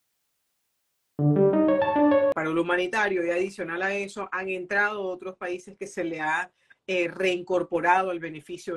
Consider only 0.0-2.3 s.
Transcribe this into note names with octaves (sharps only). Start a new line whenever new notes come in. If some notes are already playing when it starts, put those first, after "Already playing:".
D3
G3
D#4
C#5
A5
D4
C#5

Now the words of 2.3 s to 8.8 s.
parol humanitario y adicional a eso han entrado otros países que se le ha eh, reincorporado el beneficio